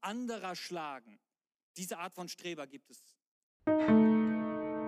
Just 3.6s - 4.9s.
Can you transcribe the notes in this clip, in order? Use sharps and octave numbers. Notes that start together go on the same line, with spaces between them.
D#4
A3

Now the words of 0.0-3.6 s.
anderer schlagen. Diese Art von Streber gibt es.